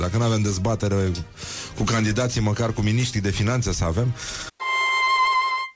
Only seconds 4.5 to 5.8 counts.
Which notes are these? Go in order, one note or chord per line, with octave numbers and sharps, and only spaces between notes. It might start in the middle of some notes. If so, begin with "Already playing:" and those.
C6